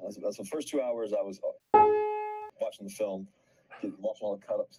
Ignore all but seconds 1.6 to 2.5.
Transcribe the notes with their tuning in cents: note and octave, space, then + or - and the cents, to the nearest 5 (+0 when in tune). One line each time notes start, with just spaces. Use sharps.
G#4 +30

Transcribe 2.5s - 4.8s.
watching the film, watching all the cut ups